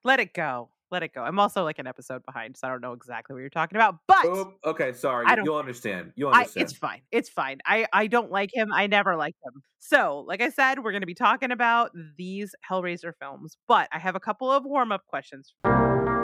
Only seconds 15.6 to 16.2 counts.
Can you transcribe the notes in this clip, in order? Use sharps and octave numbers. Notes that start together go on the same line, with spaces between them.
C2 A#2 G3 A#3
A#3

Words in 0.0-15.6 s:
let it go. Let it go. I'm also like an episode behind, so I don't know exactly what you're talking about. But Oh, okay, sorry. I don't You'll understand. You'll I, understand. it's fine. It's fine. I, I don't like him. I never liked him. So, like I said, we're going to be talking about these Hellraiser films, but I have a couple of warm up questions.